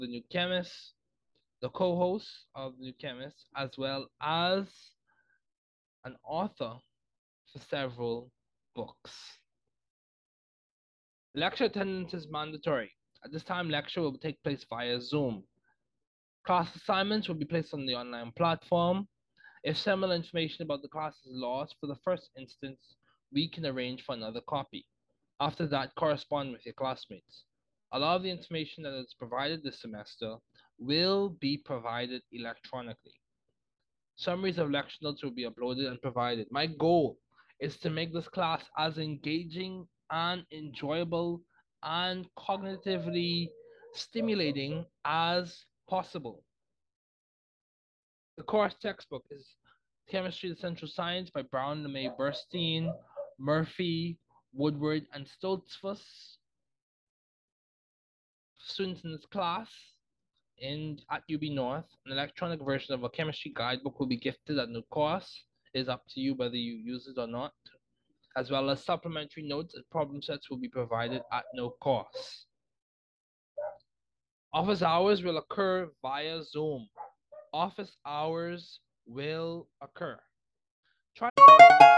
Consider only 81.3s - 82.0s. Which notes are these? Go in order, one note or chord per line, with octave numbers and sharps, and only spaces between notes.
C#5
D#5
F5
F#5
F5 G#5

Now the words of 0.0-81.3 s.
The New Chemist, the co host of The New Chemist, as well as an author for several books. Lecture attendance is mandatory. At this time, lecture will take place via Zoom. Class assignments will be placed on the online platform. If similar information about the class is lost for the first instance, we can arrange for another copy. After that, correspond with your classmates. A lot of the information that is provided this semester will be provided electronically. Summaries of lecture notes will be uploaded and provided. My goal is to make this class as engaging and enjoyable and cognitively stimulating as possible. The course textbook is Chemistry the Central Science by Brown, LeMay, Bursten, Murphy, Woodward, and Stoltzfus. Students in this class in at UB North, an electronic version of a chemistry guidebook will be gifted at no cost. It is up to you whether you use it or not. As well as supplementary notes and problem sets will be provided at no cost. Office hours will occur via Zoom. Office hours will occur. Try